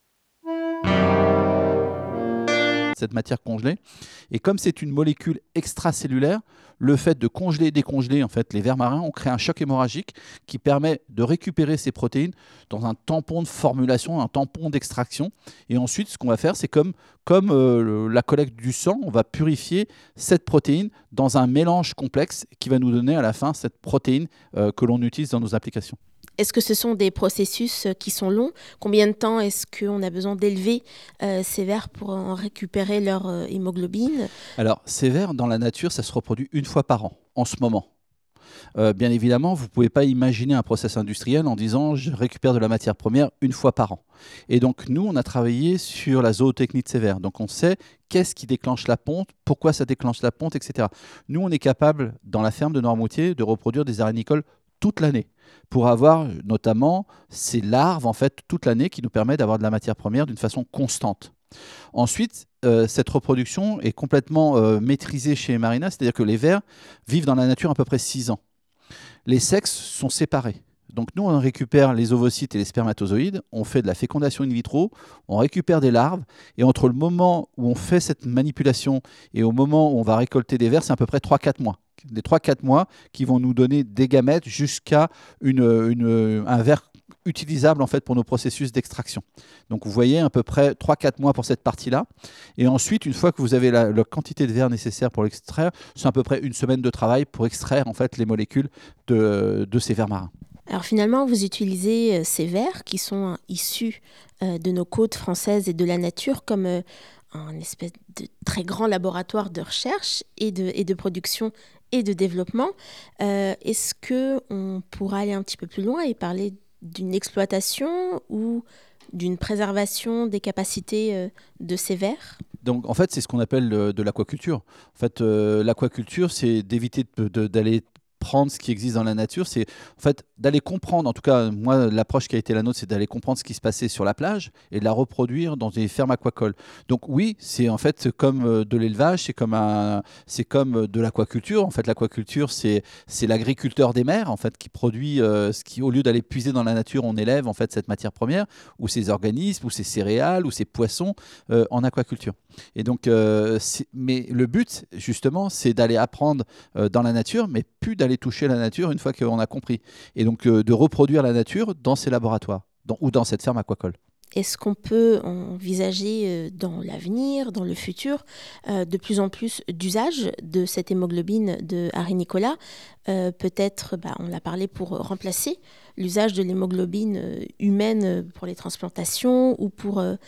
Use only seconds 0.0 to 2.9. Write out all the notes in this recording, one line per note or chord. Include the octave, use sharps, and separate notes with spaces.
E4
F#2 C3 D#3 G3
A#2 A#3
D4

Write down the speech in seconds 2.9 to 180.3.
de cette matière congelée. Et comme c'est une molécule extracellulaire, le fait de congeler et décongeler en fait, les vers marins, on crée un choc hémorragique qui permet de récupérer ces protéines dans un tampon de formulation, un tampon d'extraction. Et ensuite, ce qu'on va faire, c'est comme, comme euh, la collecte du sang, on va purifier cette protéine dans un mélange complexe qui va nous donner à la fin cette protéine euh, que l'on utilise dans nos applications. Est-ce que ce sont des processus euh, qui sont longs? Combien de temps est-ce qu'on a besoin d'élever euh, ces vers pour en récupérer leur euh, hémoglobine? Alors, ces vers, dans la nature, ça se reproduit une fois par an, en ce moment. bien évidemment, vous ne pouvez pas imaginer un process industriel en disant je récupère de la matière première une fois par an. Et donc nous, on a travaillé sur la zootechnie de ces vers. Donc on sait qu'est-ce qui déclenche la ponte, pourquoi ça déclenche la ponte, etc. Nous, on est capable, dans la ferme de Normoutier, de reproduire des arénicoles toute l'année pour avoir notamment ces larves en fait toute l'année qui nous permet d'avoir de la matière première d'une façon constante. Ensuite, euh, cette reproduction est complètement euh, maîtrisée chez Marina, c'est-à-dire que les vers vivent dans la nature à peu près 6 ans. Les sexes sont séparés. Donc nous, on récupère les ovocytes et les spermatozoïdes, on fait de la fécondation in vitro, on récupère des larves, et entre le moment où on fait cette manipulation et au moment où on va récolter des vers, c'est à peu près 3-4 mois. Les 3-4 mois qui vont nous donner des gamètes jusqu'à une, un ver utilisable en fait pour nos processus d'extraction. Donc vous voyez à peu près 3-4 mois pour cette partie-là. Et ensuite, une fois que vous avez la, quantité de verre nécessaire pour l'extraire, c'est à peu près une semaine de travail pour extraire en fait les molécules de, de ces vers marins. Alors finalement, vous utilisez euh, ces vers qui sont euh, issus euh, de nos côtes françaises et de la nature comme un espèce de très grand laboratoire de recherche et de, et de production et de développement. Est-ce que on pourra aller un petit peu plus loin et parler d'une exploitation ou d'une préservation des capacités de ces vers? Donc en fait, c'est ce qu'on appelle de l'aquaculture. En fait, l'aquaculture, c'est d'éviter d'aller ce qui existe dans la nature, c'est en fait d'aller comprendre, en tout cas moi l'approche qui a été la nôtre, c'est d'aller comprendre ce qui se passait sur la plage et de la reproduire dans des fermes aquacoles. Donc oui, c'est en fait comme euh, de l'élevage, c'est comme un, comme euh, de l'aquaculture. En fait, l'aquaculture c'est c'est l'agriculteur des mers en fait qui produit euh, ce qui au lieu d'aller puiser dans la nature, on élève en fait cette matière première ou ces organismes ou ces céréales ou ces poissons en aquaculture. Et donc, mais le but justement, c'est d'aller apprendre dans la nature, mais plus d'aller toucher la nature une fois qu'on a compris. Et donc euh, de reproduire la nature dans ces laboratoires ou dans cette ferme aquacole. Est-ce qu'on peut envisager euh, dans l'avenir, dans le futur, euh, de plus en plus d'usage de cette hémoglobine de Harry Nicolas? Peut-être, bah, on l'a parlé pour remplacer l'usage de l'hémoglobine humaine pour les transplantations ou pour